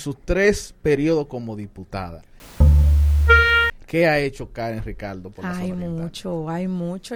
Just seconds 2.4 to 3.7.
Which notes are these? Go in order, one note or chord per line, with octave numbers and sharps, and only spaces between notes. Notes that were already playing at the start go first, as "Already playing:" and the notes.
D2
A#4